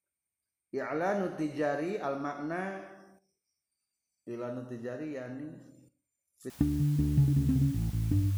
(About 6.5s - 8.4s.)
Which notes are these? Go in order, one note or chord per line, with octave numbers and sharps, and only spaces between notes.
D2 D4
D3
D2 D4
C#3
D4
D2 C#4
C4
C#3
C#4
A1
A1
G2 D4